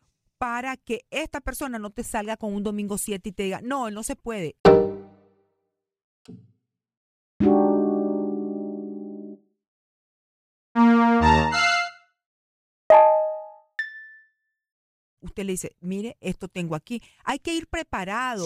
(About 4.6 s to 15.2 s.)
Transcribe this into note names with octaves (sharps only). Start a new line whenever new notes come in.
G2 D#3 G3 E5 D6
G#3 D4 D#4 F#4 G4
A#3
D#2 A5 A#5
F5 E6 F#6 C7
D#5 G#5 A5
A6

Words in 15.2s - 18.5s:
Usted le dice, mire, esto tengo aquí. Hay que ir preparado.